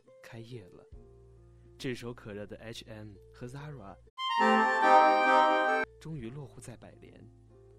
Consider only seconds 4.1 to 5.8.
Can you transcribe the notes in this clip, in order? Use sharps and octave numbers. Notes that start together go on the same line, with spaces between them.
C6
A#5
A3 C4 G4 A5
C4 D#4 G4 G5
C4 D#4 G4
A4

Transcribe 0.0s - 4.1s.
开业了，炙手可热的 H&M 和 Zara